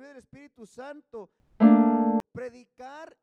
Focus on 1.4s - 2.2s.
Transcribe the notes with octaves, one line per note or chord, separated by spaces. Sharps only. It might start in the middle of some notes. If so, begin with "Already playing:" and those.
A3 A#3 D4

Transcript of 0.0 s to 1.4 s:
el Espíritu Santo,